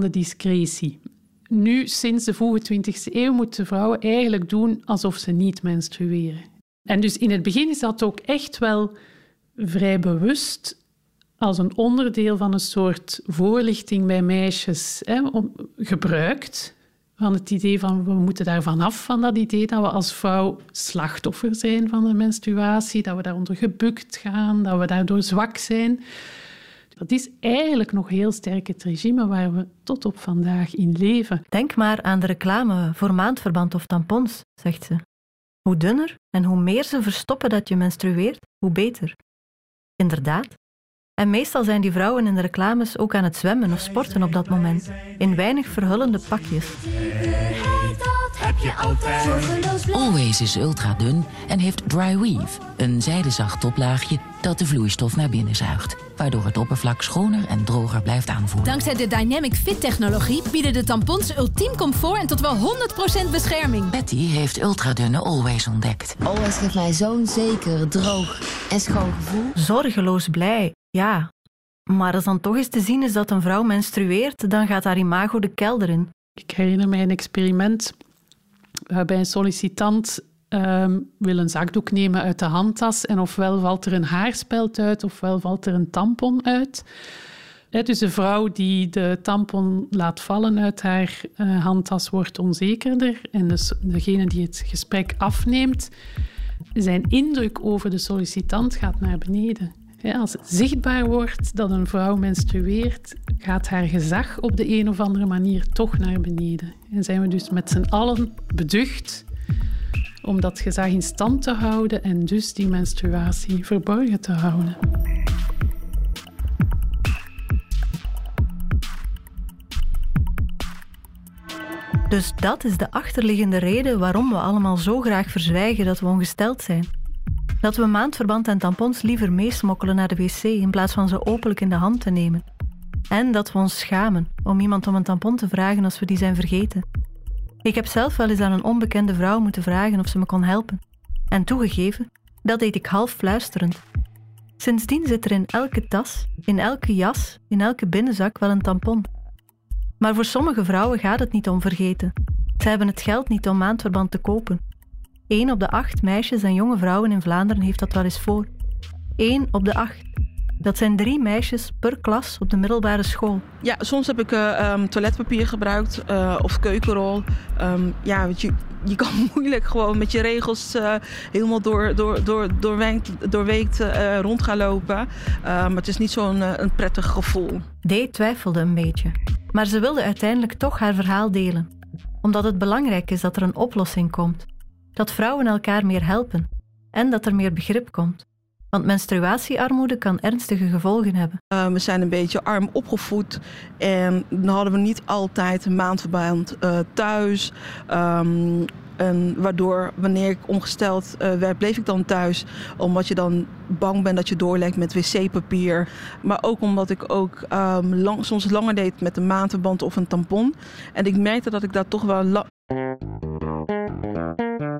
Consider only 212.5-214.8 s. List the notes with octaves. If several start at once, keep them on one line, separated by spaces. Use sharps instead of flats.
C3
G#1
D#2
D#2
G#3
F1
G#2
E2
A#3
D3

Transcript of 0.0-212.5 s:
de discretie. Nu, sinds de vroege 20e eeuw, moeten vrouwen eigenlijk doen alsof ze niet menstrueren. En dus in het begin is dat ook echt wel vrij bewust als een onderdeel van een soort voorlichting bij meisjes hè, gebruikt van het idee van we moeten daar vanaf, van dat idee dat we als vrouw slachtoffer zijn van de menstruatie, dat we daaronder gebukt gaan, dat we daardoor zwak zijn. Dat is eigenlijk nog heel sterk het regime waar we tot op vandaag in leven. Denk maar aan de reclame voor maandverband of tampons, zegt ze. Hoe dunner en hoe meer ze verstoppen dat je menstrueert, hoe beter. Inderdaad, en meestal zijn die vrouwen in de reclames ook aan het zwemmen of sporten op dat moment, in weinig verhullende pakjes. Always is ultra dun en heeft dry weave, een zijdezacht toplaagje dat de vloeistof naar binnen zuigt, waardoor het oppervlak schoner en droger blijft aanvoelen. Dankzij de Dynamic Fit technologie bieden de tampons ultiem comfort en tot wel 100% bescherming. Betty heeft ultradunne Always ontdekt. Always geeft mij zo'n zeker, droog en schoon gevoel. Zorgeloos blij ja, maar als dan toch eens te zien is dat een vrouw menstrueert, dan gaat haar imago de kelder in. Ik herinner mij een experiment waarbij een sollicitant um, wil een zakdoek nemen uit de handtas en ofwel valt er een haarspeld uit ofwel valt er een tampon uit. dus de vrouw die de tampon laat vallen uit haar uh, handtas wordt onzekerder en dus degene die het gesprek afneemt, zijn indruk over de sollicitant gaat naar beneden als het zichtbaar wordt dat een vrouw menstrueert, gaat haar gezag op de een of andere manier toch naar beneden. En zijn we dus met z'n allen beducht om dat gezag in stand te houden en dus die menstruatie verborgen te houden. Dus dat is de achterliggende reden waarom we allemaal zo graag verzwijgen dat we ongesteld zijn. Dat we maandverband en tampons liever meesmokkelen naar de wc in plaats van ze openlijk in de hand te nemen. En dat we ons schamen om iemand om een tampon te vragen als we die zijn vergeten. Ik heb zelf wel eens aan een onbekende vrouw moeten vragen of ze me kon helpen. En toegegeven, dat deed ik half fluisterend. Sindsdien zit er in elke tas, in elke jas, in elke binnenzak wel een tampon. Maar voor sommige vrouwen gaat het niet om vergeten. Ze hebben het geld niet om maandverband te kopen. Eén op de acht meisjes en jonge vrouwen in Vlaanderen heeft dat wel eens voor. Eén op de acht. Dat zijn drie meisjes per klas op de middelbare school. Ja, soms heb ik uh, um, toiletpapier gebruikt uh, of keukenrol. Um, ja, je, je kan moeilijk gewoon met je regels uh, helemaal door, door, door, doorweekt, doorweekt rond gaan lopen. maar het is niet zo'n een prettig gevoel. Dee twijfelde een beetje. Maar ze wilde uiteindelijk toch haar verhaal delen. Omdat het belangrijk is dat er een oplossing komt. Dat vrouwen elkaar meer helpen. En dat er meer begrip komt. Want menstruatiearmoede kan ernstige gevolgen hebben. Uh, we zijn een beetje arm opgevoed en dan hadden we niet altijd een maandverband uh, thuis. Um, en waardoor wanneer ik ongesteld uh, werd, bleef ik dan thuis. Omdat je dan bang bent dat je doorlekt met wc-papier. Maar ook omdat ik ook lang, soms langer deed met een maandverband of een tampon. En ik merkte dat ik daar toch wel